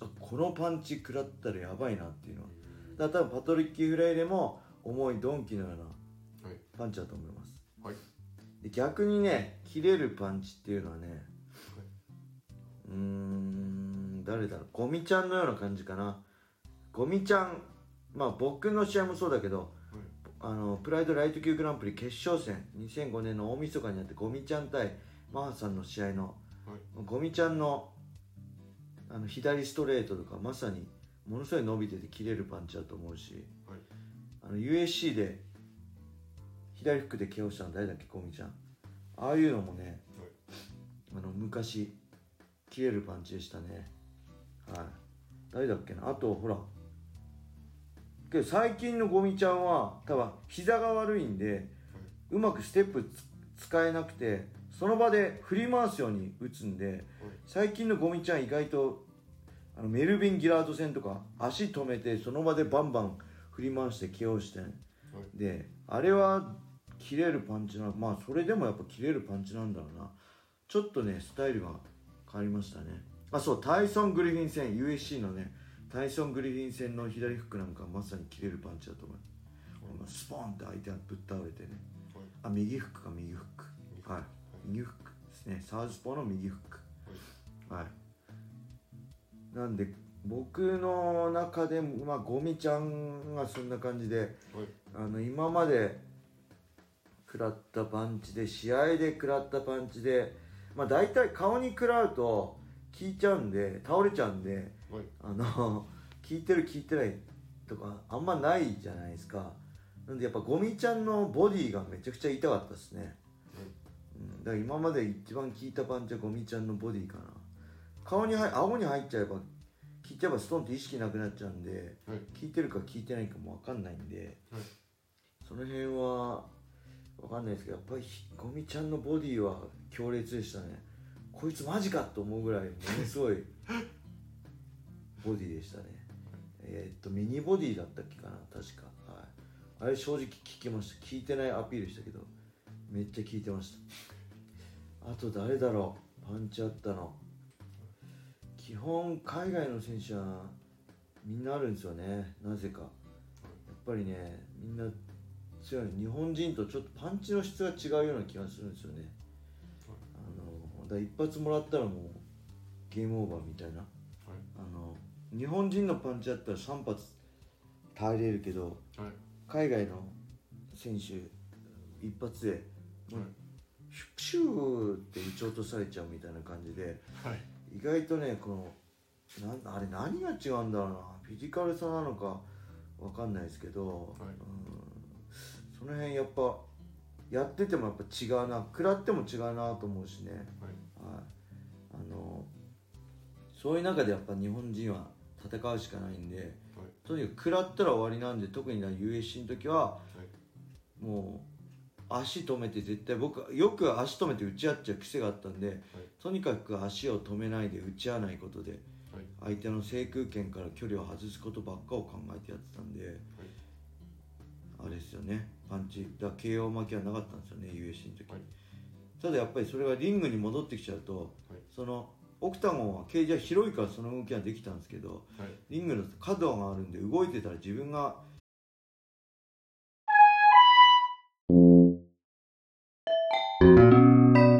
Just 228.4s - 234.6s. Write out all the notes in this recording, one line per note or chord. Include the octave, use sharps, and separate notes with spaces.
G#5
B5
F2
E5
G5 A5
F2 F#4
A#2
B2 C#4
D5 B5 B6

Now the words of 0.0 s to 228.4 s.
あこのパンチ食らったらやばいなっていうのは。だから多分パトリッキー・フレイレも重いドンキのようなはい。パンチだと思います。はい。で逆にね切れるパンチっていうのはねうーん誰だろう。ゴミちゃんのような感じかな。ゴミちゃんまあ僕の試合もそうだけどはい。あのプライドライト級グランプリ決勝戦2005年の大晦日にあってゴミちゃん対 マハさんの試合のはい。ゴミちゃんのあの左ストレートとかまさにものすごい伸びてて切れるパンチだと思うしはい あの USC で 左フックで KO したの誰だっけゴミちゃん。ああいうのもねあの昔切れるパンチでしたね。はい。誰だっけな。あとほら。けど最近のゴミちゃんは多分膝が悪いんでうまくステップつ使えなくてその場で振り回すように打つんで最近のゴミちゃん意外とあのメルビン・ギラード戦とか足止めてその場でバンバン 振り回して KO してはい。であれは切れるパンチなまあそれでもやっぱ切れるパンチなんだろうな。ちょっとねスタイルが変わりましたね。あそうタイソン・グリフィン戦 USC のね タイソン・グリフィン戦の左フックなんかまさに切れるパンチだと思う、うん、スポンって相手がぶっ倒れてね、あ右フックか右フック。はい。右フックですね。サウスポーの右フック。はい。なんで僕の中でまあゴミちゃんがそんな感じで、あの今まで食らったパンチで試合で食らったパンチでまあ大体顔に食らうと効いちゃうんで倒れちゃうんで、あの効いてる効いてないとかあんまないじゃないですか。なんでやっぱゴミちゃんのボディがめちゃくちゃ痛かったですね、うん、だから今まで一番効いたパンチはゴミちゃんのボディかな。顔に顎に入っちゃえば効いちゃえばストンって意識なくなっちゃうんで、はい、効いてるか効いてないかも分かんないんで、はい、その辺は分かんないですけどやっぱりゴミちゃんのボディは強烈でしたね。こいつマジかと思うぐらいものすごいボディでしたね。えー、っとミニボディだったっけかな確か。はい。あれ正直聞きました。聞いてないアピールしたけどめっちゃ聞いてました。あと誰だろう？パンチあったの基本海外の選手はみんなあるんですよね。なぜか。やっぱりねみんな強い日本人とちょっとパンチの質が違うような気がするんですよね。あのだ一発もらったらもうゲームオーバーみたいな、はい、あの 日本人のパンチだったら3発 耐えれるけど、はい、海外の選手一発で、はい、シューって撃ち落とされちゃうみたいな感じで、はい、意外とねこのなあれ何が違うんだろうな。フィジカルさなのか分かんないですけど、はい、うん。その辺やっぱやっててもやっぱ違うな食らっても違うなと思うしね、はい、はい、あのそういう中でやっぱ日本人は戦うしかないんで、はい、とにかく食らったら終わりなんで特に USC の時は、は い、もう足止めて絶対僕よく足止めて打ち合っちゃう癖があったんで、はい、とにかく足を止めないで打ち合わないことで、相手の制空権から距離を外すことばっかを考えてやってたんで、あれですよね。パンチ。だ KO 負けはなかったんですよね USC の時、ただやっぱりそれがリングに戻ってきちゃうと、そのオクタゴンはケージは広いからその動きはできたんですけど、はい、リングの角があるんで動いてたら自分が